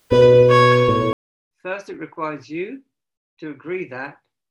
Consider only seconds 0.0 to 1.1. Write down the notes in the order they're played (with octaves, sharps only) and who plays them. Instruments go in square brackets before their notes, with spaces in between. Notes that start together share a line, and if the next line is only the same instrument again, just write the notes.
[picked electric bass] B2 [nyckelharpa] B4
[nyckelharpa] C#5
[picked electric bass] A2